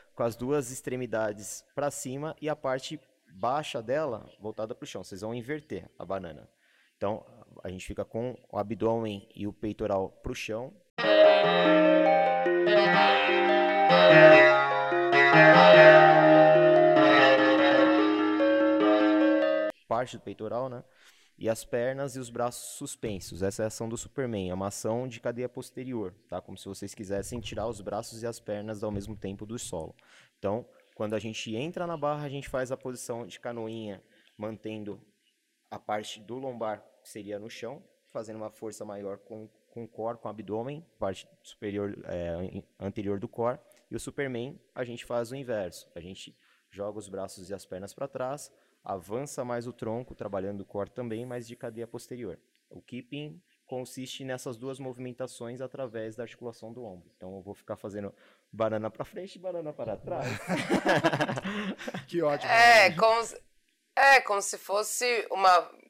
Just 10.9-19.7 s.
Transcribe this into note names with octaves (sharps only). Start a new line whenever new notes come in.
A#3
G#2 G#3 C#5
G2 G3 F5
F2 F3 G#4
D#4
C#5
G5
C5
F4
G#3 D#5
G3
F3 G5
G2 G3
C5
F4
D#5
G5
F2 F3 C5
D#2 D#3 F4
C#3 D#5
G#5
C5
F4
C#3 F5
D#2 D#3 G#5
F2 F3 C5
D#2 D#3 F4
F5
G#5
C5
F4
F5
C#3 D#4
A#2
C3 G#4
C3 D#4
A#2 C#5
C3
D#4
A#2
G#4
D#4
C#5
D#4
G#2 G#4
D#4
C#5
D#5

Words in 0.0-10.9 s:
com as duas extremidades para cima e a parte baixa dela voltada para o chão. Vocês vão inverter a banana. Então, a gente fica com o abdômen e o peitoral para o chão,